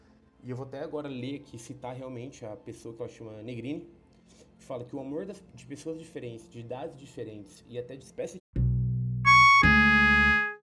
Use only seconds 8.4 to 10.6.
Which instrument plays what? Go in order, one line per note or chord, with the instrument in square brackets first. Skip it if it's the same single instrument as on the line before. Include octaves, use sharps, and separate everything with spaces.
[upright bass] B1
[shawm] C#6
[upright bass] D2 G#3 [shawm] G#4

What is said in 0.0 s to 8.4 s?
E eu vou até agora ler aqui, citar realmente a pessoa que ela chama Negrini, fala que o amor das, de pessoas diferentes, de idades diferentes e até de espécies